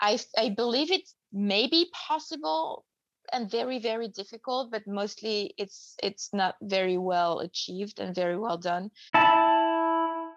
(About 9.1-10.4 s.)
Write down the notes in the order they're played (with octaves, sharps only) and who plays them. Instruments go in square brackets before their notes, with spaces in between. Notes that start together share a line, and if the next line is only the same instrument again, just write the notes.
[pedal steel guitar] E4 A5